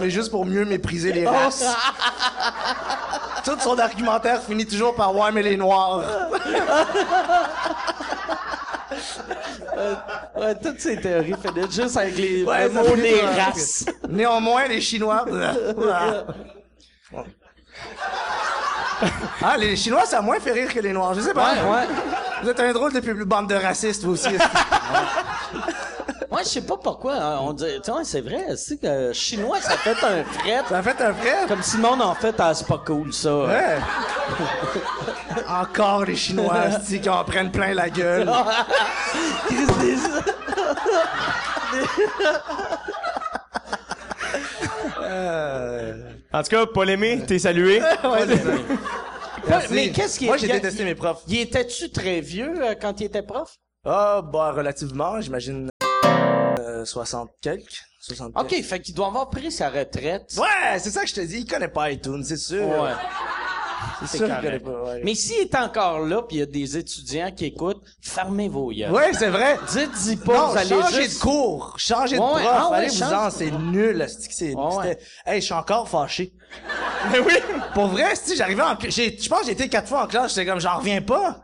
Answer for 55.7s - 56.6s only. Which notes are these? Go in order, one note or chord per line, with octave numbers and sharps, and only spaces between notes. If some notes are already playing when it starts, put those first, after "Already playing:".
G4 C5
C3 E3 F#3 G3 A#3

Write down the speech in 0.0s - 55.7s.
mais juste pour mieux mépriser les races. Tout son argumentaire finit toujours par ouais, mais les noirs. Ouais, toutes ces théories finissent juste avec les Ouais, le ça mot finit les par- races. Néanmoins, les Chinois. ah, les Chinois, ça a moins fait rire que les Noirs. Je sais pas. Ouais, ouais. Vous êtes un drôle de public bande de racistes, vous aussi. Moi, je sais pas pourquoi. hein, on dit, tu vois, c'est vrai, c'est que chinois, ça fait un fret. Ça fait un frère. Comme si le monde en fait, ah, c'est pas cool, ça. Ouais. Encore les Chinois, esti, qui en prennent plein la gueule. En tout cas, Paul Aimé, t'es salué. Ouais, c'est ça. Merci. Mais qu'est-ce qu'il Moi, j'ai détesté mes profs. Il était-tu très vieux euh, quand il était prof? Ah, bah, relativement, j'imagine